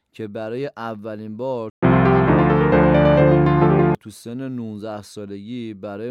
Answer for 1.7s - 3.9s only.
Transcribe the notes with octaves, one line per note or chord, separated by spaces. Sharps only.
C2 C3 F3
F4
G4
D2 D3 F3 D#4
F4
A4
A#4
D2 D3 F3 C5
C5
D5
D5
D2 D3 F3 C5
F4
F4
D2 D3 F3 A4
G4
F4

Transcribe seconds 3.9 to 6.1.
تو سن 19 سالگی برای